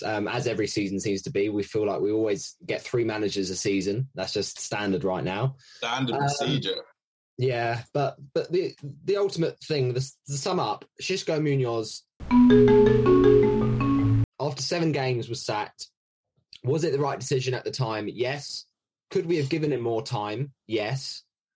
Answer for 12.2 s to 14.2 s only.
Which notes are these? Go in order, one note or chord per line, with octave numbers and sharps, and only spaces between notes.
B3
B2 G#4
A3 G#4
B2 A4
C#4 F#4
B2 G#4
A3
B2
C#4
A2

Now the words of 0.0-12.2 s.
Um, as every season seems to be, we feel like we always get three managers a season. That's just standard right now. Standard um, procedure. Yeah, but but the the ultimate thing, the, to sum up, Xisco Munoz